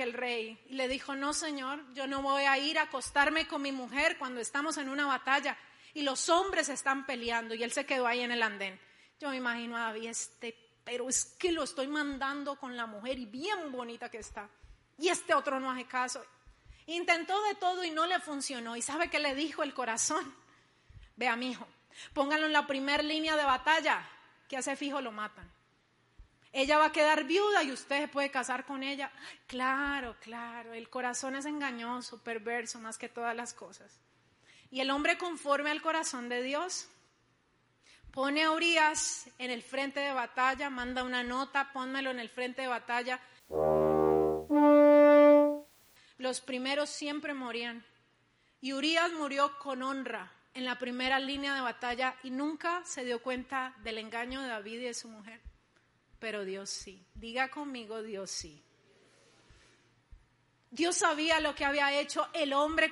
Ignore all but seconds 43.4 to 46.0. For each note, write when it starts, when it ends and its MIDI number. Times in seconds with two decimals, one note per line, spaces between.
43.52 44.40 39
44.52 45.58 62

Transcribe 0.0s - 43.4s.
el rey y le dijo, no señor, yo no voy a ir a acostarme con mi mujer cuando estamos en una batalla y los hombres están peleando y él se quedó ahí en el andén. Yo me imagino a David, este, pero es que lo estoy mandando con la mujer y bien bonita que está. Y este otro no hace caso. Intentó de todo y no le funcionó. ¿Y sabe qué le dijo el corazón? Vea, mi hijo, póngalo en la primera línea de batalla, que hace fijo lo matan. Ella va a quedar viuda y usted se puede casar con ella. Claro, claro, el corazón es engañoso, perverso más que todas las cosas. Y el hombre conforme al corazón de Dios pone a Urias en el frente de batalla, manda una nota, pónmelo en el frente de batalla.